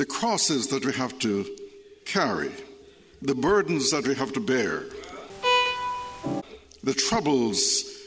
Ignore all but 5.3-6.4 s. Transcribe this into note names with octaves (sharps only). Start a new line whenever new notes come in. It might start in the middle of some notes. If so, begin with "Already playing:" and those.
Already playing: G3
B4
D3 G3 C#4 E4